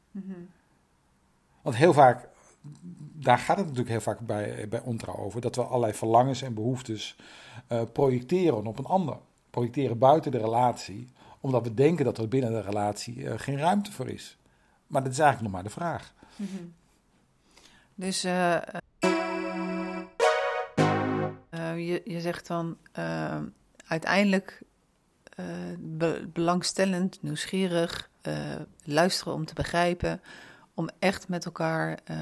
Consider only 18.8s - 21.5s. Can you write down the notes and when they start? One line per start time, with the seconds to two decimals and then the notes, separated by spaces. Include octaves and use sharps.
19.02 F#3 E4 D7 E7
20.20 A#4 B4 C#5 D#5 F#5
20.78 G#2 D#3 C4 F#4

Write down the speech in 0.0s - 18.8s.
Mm -hmm. Want heel vaak daar gaat het natuurlijk heel vaak bij, bij ontrouw over. Dat we allerlei verlangens en behoeftes uh, projecteren op een ander. Projecteren buiten de relatie. Omdat we denken dat er binnen de relatie uh, geen ruimte voor is. Maar dat is eigenlijk nog maar de vraag. Mm -hmm. Dus uh,